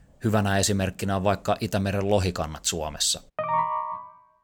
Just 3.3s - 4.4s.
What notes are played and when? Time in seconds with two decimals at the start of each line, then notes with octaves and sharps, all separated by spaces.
3.39 D#5
3.44 D6
3.49 A#5
3.54 C#6
3.59 B5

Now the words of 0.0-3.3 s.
Hyvänä esimerkkinä on vaikka Itämeren lohikannat Suomessa.